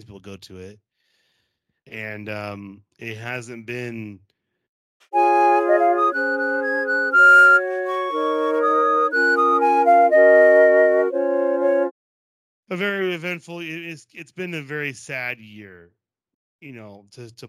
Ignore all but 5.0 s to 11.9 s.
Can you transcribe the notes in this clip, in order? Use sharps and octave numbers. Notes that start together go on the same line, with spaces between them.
F4 G#4 C#5 G#5
D#5
F5
D#6
C#4 G#4 C5 F#6
F#6
G#6
F#6
F#4 C#5 F6
C#6
D#4 A#4 C#5
C#6
D#6
C#4 F4 A#4 F#6
D#6
G#5
F5
C#4 F#4 A#4 D#5
C#4 F4 C5 C#5
C#5